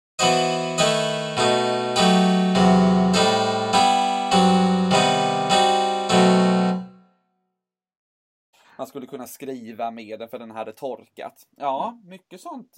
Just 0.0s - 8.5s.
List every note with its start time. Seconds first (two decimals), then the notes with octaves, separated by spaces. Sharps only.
0.19 E3 B3 F#4 C5 D#5
0.78 D#3 A3 E4 B4 D#5
1.37 B2 A3 D#4
1.96 F#3 A3 D#4 G4 B4
2.55 E2 C3 F#3
3.14 A2 G3 D#4 A4 C5
3.73 G3 B3 E4 G4
4.32 G2 F#3 C4 F#4
4.91 C3 D#3 G3 B3 D#4
5.50 G3 C4 D#4 F#4
6.09 B2 F#3 A3 C4